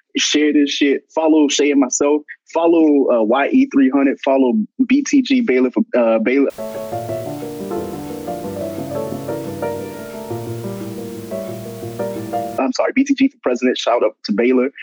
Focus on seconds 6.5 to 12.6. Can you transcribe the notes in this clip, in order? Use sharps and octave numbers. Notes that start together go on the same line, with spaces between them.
A3 C#5 E5
A3 C#5 E5
A#2 D5 F5
A#2 C#5 E5
D3
A#3
G3
F4 A4
E2
D3
A#3
F3 D5 F5
G2
D5
E3 C#5 E5
C#3
D5
A3 A4 C#5
C#3
E3 A#4 D5
G2
A#3 A#4 D5
G2
A3
A3
A#2
A#2
G3
A2
A#3
A2
G3 C#5 E5
A#2
A#3
A#2
G3 A#4 D5
A2
A#3 D5 F5